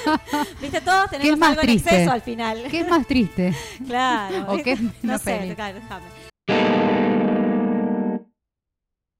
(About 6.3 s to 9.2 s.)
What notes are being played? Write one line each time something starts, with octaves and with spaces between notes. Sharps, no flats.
G3 G#3 A#3 B3 D#4 A4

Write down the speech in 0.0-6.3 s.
Viste, todos ¿Qué es tenemos más algo en exceso al final. ¿Qué es más triste? Claro. ¿O qué es no sé, claro, déjame.